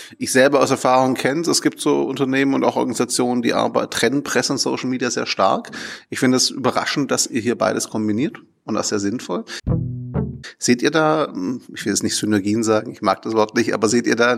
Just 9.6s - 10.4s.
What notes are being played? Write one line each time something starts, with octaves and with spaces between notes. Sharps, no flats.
G#1 G2 B2 E3
D#2 C#3 F#3 A3